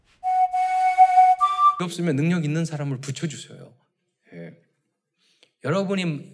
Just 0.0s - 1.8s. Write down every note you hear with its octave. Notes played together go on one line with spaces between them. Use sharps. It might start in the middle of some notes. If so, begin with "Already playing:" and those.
F#5
F#5
D6